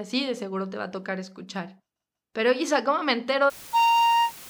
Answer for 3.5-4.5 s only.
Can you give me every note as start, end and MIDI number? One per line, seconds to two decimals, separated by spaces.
3.73 4.25 82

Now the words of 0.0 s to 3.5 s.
así, de seguro te va a tocar escuchar. Pero Isa, ¿cómo me entero